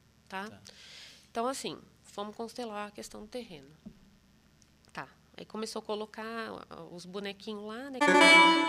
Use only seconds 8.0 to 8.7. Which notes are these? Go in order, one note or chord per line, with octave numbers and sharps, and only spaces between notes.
D4
F#3
D4
E4